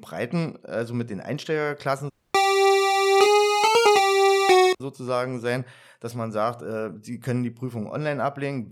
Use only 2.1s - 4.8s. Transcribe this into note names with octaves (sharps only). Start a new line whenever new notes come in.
G4
G#4
A4
A#4
G#4
G4
F#4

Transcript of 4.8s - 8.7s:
sozusagen sein, dass man sagt, äh, sie können die Prüfung online ablegen.